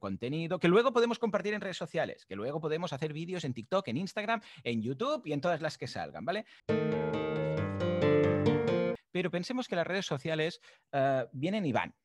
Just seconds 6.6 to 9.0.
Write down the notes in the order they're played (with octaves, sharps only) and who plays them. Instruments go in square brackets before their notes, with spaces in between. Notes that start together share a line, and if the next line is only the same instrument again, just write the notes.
[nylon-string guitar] D#3 A3
D#2
D#3
D#2
G2
F3
D3
G2
D2 A#3
F3